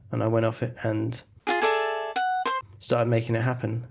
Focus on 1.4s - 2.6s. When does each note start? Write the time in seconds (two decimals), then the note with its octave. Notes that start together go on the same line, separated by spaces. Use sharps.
1.47 F4 F#4 G#4
1.61 G#4 A4 D5 E5
2.16 F#5
2.45 C5 C6